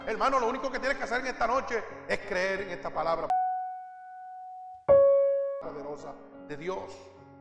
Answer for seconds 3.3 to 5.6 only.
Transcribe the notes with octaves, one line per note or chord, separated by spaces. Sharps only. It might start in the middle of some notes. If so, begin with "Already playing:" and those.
Already playing: F#5
C#5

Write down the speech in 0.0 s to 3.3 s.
Hermano, lo único que tienes que hacer en esta noche es creer en esta palabra